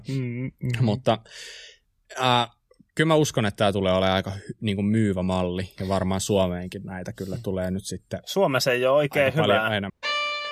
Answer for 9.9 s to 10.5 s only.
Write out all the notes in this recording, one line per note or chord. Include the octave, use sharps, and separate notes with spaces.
D5